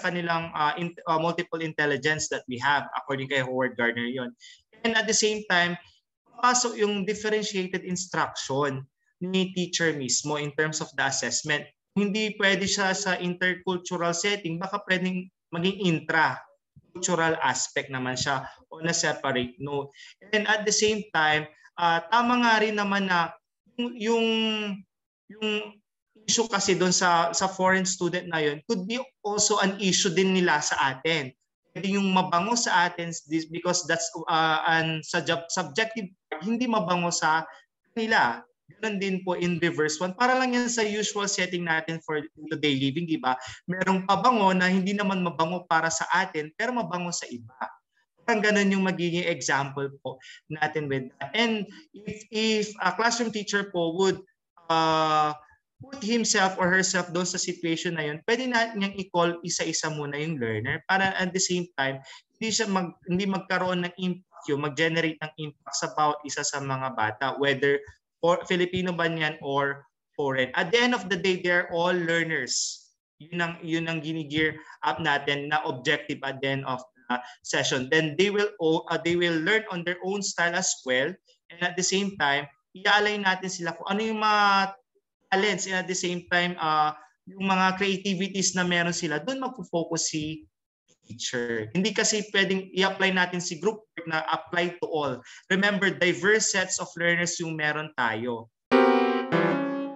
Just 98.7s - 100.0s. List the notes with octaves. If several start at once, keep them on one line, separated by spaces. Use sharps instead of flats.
B3 C4 F#4 G4 A#4
E3 F3 G3
C#4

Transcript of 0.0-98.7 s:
kanilang uh, in, uh, multiple intelligence that we have according kay Howard Gardner yon. And at the same time, pasok yung differentiated instruction ni teacher mismo in terms of the assessment. Hindi pwede siya sa intercultural setting, baka pwedeng maging intra cultural aspect naman siya on a separate note. And at the same time, uh, tama nga rin naman na yung, yung, yung issue kasi doon sa, sa foreign student na yun could be also an issue din nila sa atin. Pwede yung mabango sa atin because that's uh, an subjective hindi mabango sa kanila. Ganun din po in reverse one. Para lang yan sa usual setting natin for today living, di ba? Merong pabango na hindi naman mabango para sa atin, pero mabango sa iba. Parang ganun yung magiging example po natin with that. And if, if a classroom teacher po would uh, put himself or herself doon sa situation na yun, pwede na niyang i-call isa-isa muna yung learner para at the same time, hindi siya mag, hindi magkaroon ng impact yung mag-generate ng impact sa bawat isa sa mga bata, whether or Filipino ba niyan or foreign. At the end of the day, they're all learners. Yun ang, yun ang ginigear up natin na objective at the end of the session. Then they will uh, they will learn on their own style as well. And at the same time, i-align natin sila kung ano yung mga talents and at the same time, uh, yung mga creativities na meron sila, doon magpo-focus si teacher. Hindi kasi pwedeng i-apply natin si group work na apply to all. Remember, diverse sets of learners yung meron tayo.